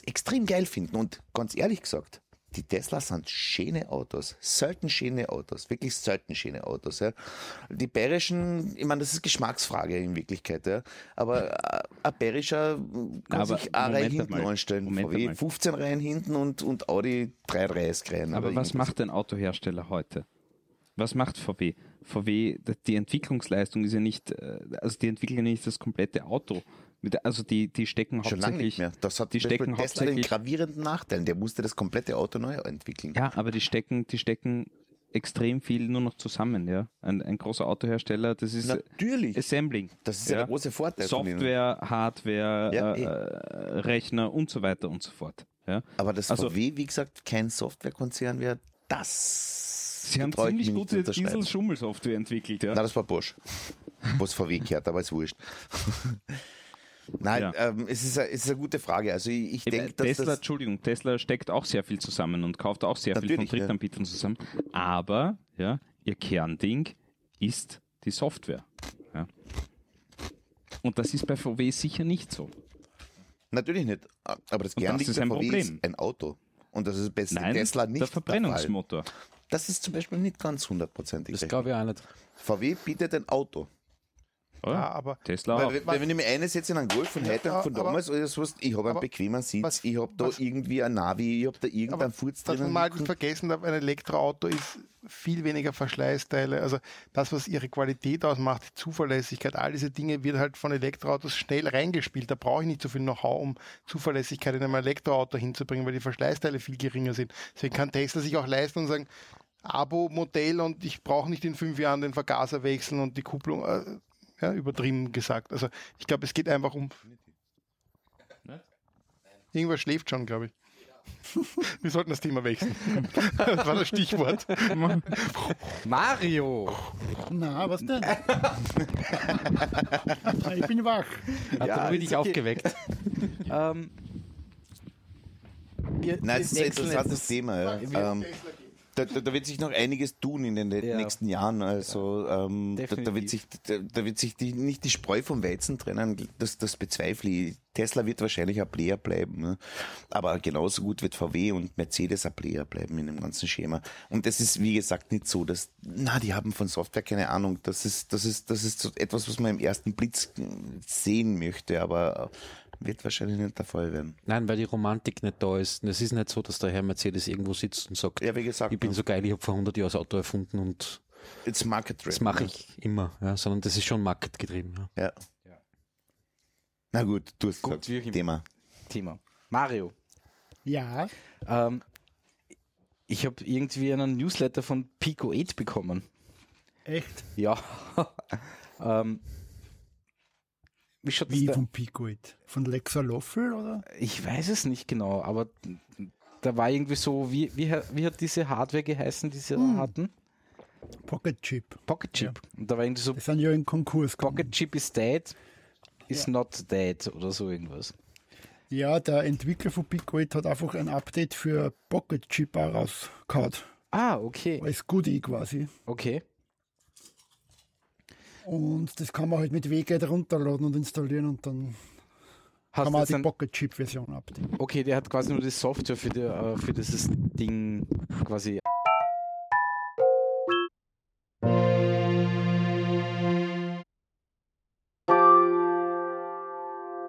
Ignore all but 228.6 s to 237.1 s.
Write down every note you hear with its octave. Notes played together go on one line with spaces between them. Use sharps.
F5 B5
E5 F#5 A5 E6 D7 F7
F5
G#5 B5 A6
A#4 C5 F#5
F4 C#6 E6 G#6 E7 G7
A#2 F3 F4 C5
F3 G4 D6